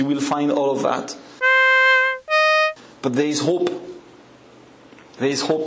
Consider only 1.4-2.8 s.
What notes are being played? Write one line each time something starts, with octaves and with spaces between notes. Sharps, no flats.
C5
D#5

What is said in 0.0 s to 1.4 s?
will find all of that.